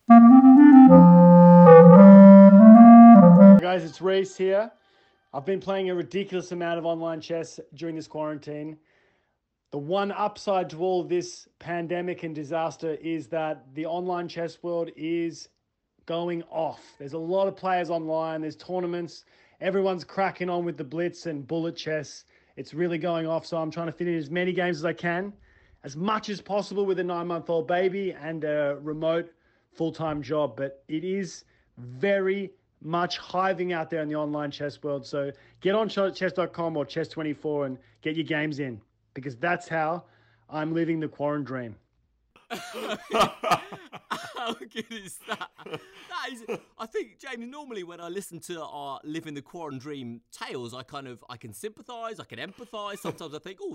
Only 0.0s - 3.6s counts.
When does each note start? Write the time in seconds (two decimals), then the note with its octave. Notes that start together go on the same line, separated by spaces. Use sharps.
0.10 A#3
0.20 A#3
0.30 C4
0.42 C4
0.57 D4
0.72 C4
0.88 F3
1.66 E3
1.81 F3
1.92 F3
1.97 G3
2.51 G3
2.59 A3
2.75 A#3
3.15 G3
3.22 F3
3.37 G3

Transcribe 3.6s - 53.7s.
guys, it's Reese here. I've been playing a ridiculous amount of online chess during this quarantine. The one upside to all this pandemic and disaster is that the online chess world is going off. There's a lot of players online, there's tournaments, everyone's cracking on with the blitz and bullet chess. It's really going off, so I'm trying to fit in as many games as I can, as much as possible with a nine month old baby and a remote full time job. But it is very much hiving out there in the online chess world. So get on chess.com or chess24 and get your games in because that's how I'm living the quarantine dream. How good is that? That is. I think James. Normally, when I listen to our "Living the Quarantine Dream" tales, I kind of I can sympathise, I can empathise. Sometimes I think, oh,